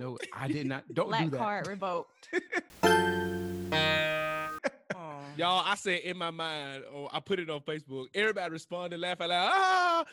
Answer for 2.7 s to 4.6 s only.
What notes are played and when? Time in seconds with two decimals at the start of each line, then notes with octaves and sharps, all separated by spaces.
2.83 F#2 F3 F4 A4 A5 G6
3.72 D#3